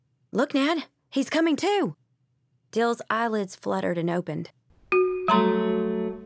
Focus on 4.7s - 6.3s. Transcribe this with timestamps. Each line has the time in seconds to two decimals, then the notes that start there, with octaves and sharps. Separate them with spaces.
4.92 F#4
5.28 F#3 G3 A3 A#5 C6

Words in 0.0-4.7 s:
Look, Ned, he's coming too. Dill's eyelids fluttered and opened.